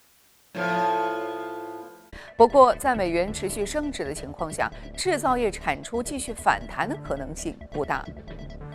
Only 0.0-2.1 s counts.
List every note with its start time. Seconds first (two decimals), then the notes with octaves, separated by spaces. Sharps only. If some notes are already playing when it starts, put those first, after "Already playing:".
0.55 A2 F3 B3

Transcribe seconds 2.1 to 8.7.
不过，在美元持续升值的情况下，制造业产出继续反弹的可能性不大。